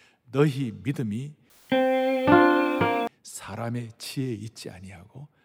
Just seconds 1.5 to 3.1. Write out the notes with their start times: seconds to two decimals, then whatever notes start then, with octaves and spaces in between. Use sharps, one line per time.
1.72 C4
2.27 D4 F4
2.81 A#3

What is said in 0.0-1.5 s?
너희 믿음이